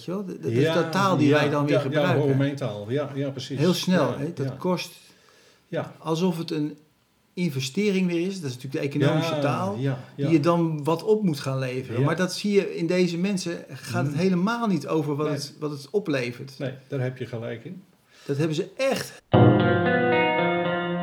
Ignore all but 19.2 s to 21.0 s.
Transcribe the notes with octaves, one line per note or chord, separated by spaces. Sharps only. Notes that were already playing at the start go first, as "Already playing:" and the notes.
G#2 B2 F3
F3
B3
D#4
F3
F3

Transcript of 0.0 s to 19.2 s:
je wel. Dat is ja, dat taal die wij dan weer gebruiken. Ja, mijn taal. Ja, ja, precies. Heel snel, hè? dat kost. Ja. Alsof het een investering weer is. Dat is natuurlijk de economische taal. Die je dan wat op moet gaan leveren. Maar dat zie je in deze mensen, gaat het mm. helemaal niet over wat, het, wat het oplevert. Nee, daar heb je gelijk in. Dat hebben ze echt